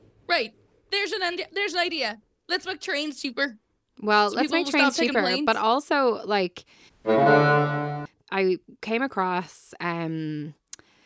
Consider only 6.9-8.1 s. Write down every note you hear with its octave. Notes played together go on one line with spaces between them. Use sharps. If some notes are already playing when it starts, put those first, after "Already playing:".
A2
C#3
D3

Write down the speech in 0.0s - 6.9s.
Right. There's an there's an idea. Let's make trains cheaper. Well, So let's make trains cheaper, but also like